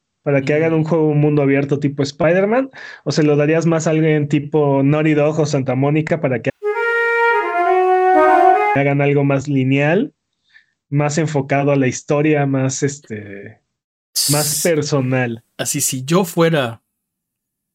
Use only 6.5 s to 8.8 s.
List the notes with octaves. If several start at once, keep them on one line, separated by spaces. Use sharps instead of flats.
G#4
A#4
G#4
F4
F4
F#4
D#4
F4
F#4
G#4